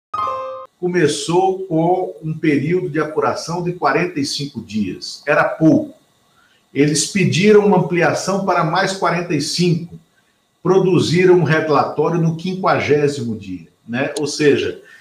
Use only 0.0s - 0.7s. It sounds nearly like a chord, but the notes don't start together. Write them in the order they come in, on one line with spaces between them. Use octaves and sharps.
D#6 C6 D6 C5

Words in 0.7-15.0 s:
começou com um período de apuração de 45 dias. Era pouco. Eles pediram uma ampliação para mais 45. Produziram um relatório no 50 dia. Né? Ou seja,